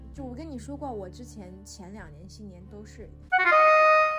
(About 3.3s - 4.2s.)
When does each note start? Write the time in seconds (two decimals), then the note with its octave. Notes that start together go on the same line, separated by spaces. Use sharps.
3.32 F#5
3.39 F#4
3.45 F4
3.52 D#5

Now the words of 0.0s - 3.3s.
就我跟你说过，我之前前两年新年都是